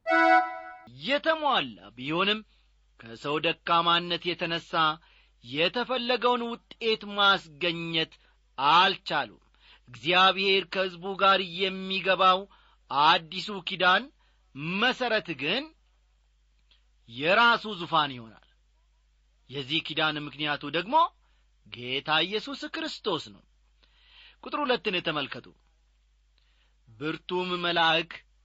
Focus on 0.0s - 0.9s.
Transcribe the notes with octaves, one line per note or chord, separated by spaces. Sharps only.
E4 E5 F#5